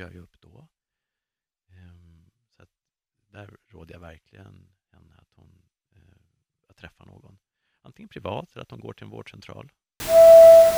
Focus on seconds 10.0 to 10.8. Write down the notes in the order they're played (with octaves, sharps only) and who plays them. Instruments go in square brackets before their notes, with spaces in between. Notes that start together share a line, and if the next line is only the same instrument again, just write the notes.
[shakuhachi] E5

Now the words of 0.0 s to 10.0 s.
gör jag upp då? Um, där råder jag verkligen henne att hon träffa någon. Antingen privat eller att hon går till en vårdcentral